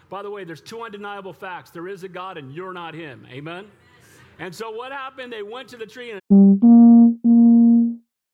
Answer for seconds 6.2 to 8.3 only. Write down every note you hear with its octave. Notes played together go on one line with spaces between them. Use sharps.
G3
A#3
A#3